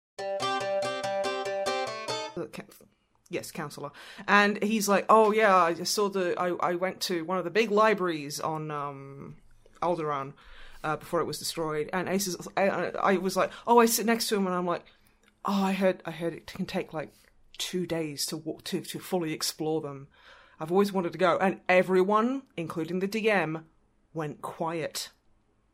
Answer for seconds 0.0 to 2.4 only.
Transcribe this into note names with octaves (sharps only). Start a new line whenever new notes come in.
G3
C4 G4
G3
C4 G4
G3
C4 G4
G3
C4 G4
A3
D#4 A4